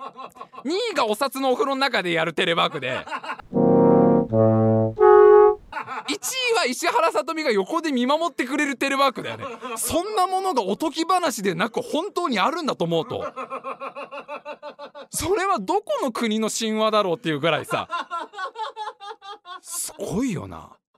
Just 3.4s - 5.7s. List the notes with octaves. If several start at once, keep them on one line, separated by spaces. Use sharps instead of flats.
A#2 D#3 F#3 A#3 C4
A2
F#4 G#4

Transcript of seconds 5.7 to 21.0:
1位は石原さとみが横で見守ってくれるテレワークだよね。そんなものがおとぎ話でなく本当にあるんだと思うと。それはどこの国の神話だろうっていうぐらいさ。すごいよな。